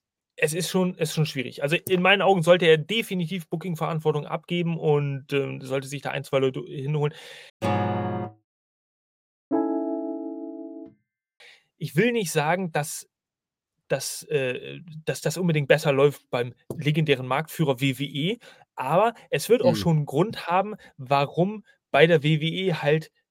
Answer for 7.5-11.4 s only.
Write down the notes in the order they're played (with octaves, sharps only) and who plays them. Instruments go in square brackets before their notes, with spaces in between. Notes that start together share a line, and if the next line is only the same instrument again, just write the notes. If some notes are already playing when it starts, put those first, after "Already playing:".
[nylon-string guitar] G#2 B2 F3 F#3
[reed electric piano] C#4 D#4 E4 A4 E5 G#5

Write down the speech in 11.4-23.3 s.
Ich will nicht sagen, dass dass, äh, dass das unbedingt besser läuft beim legendären Marktführer WWE. Aber es wird auch mhm. schon einen Grund haben, warum bei der WWE halt